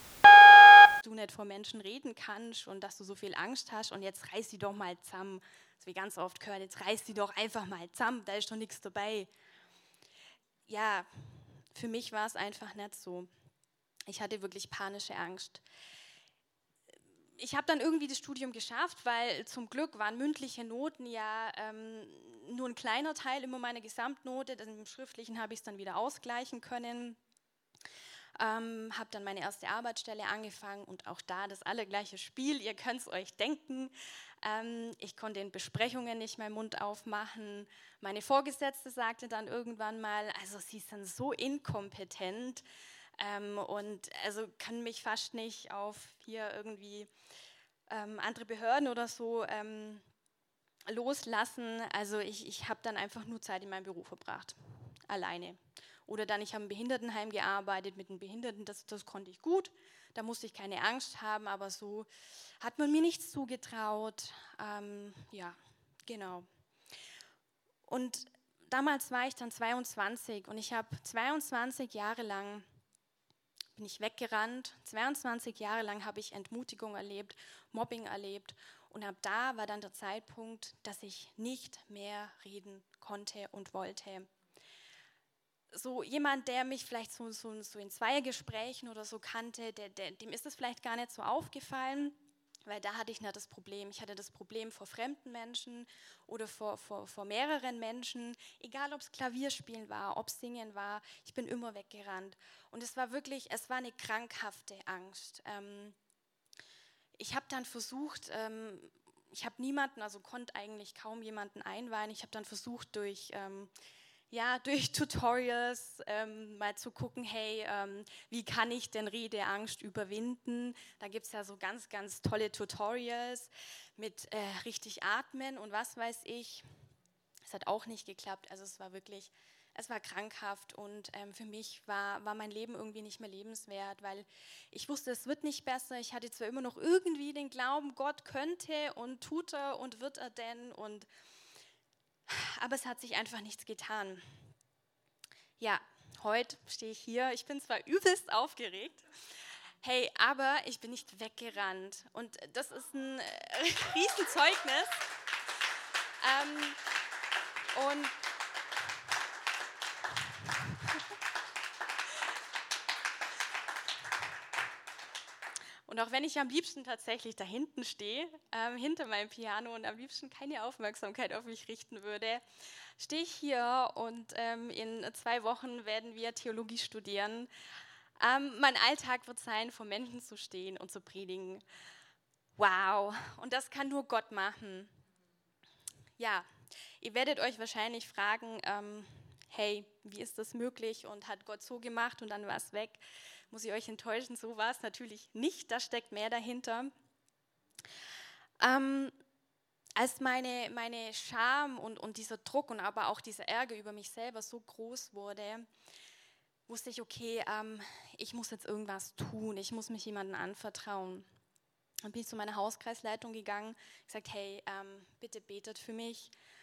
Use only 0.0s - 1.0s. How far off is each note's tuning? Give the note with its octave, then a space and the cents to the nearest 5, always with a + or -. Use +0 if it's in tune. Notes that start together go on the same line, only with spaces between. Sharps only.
G#5 -25